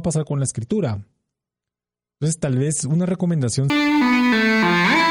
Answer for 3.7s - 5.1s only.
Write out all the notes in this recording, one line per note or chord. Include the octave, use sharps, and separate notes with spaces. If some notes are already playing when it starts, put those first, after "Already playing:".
Already playing: D4
B3
A3
F3
E4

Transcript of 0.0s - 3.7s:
pasar con la escritura. Entonces tal vez una recomendación